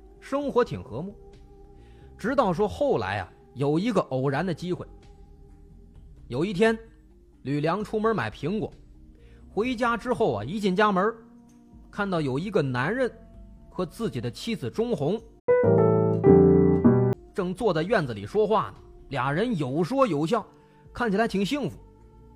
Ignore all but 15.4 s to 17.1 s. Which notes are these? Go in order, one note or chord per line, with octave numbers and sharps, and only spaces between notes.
B4
A2 E3 G3 A#4
A4
F2 D3 G3 G4
B2 G3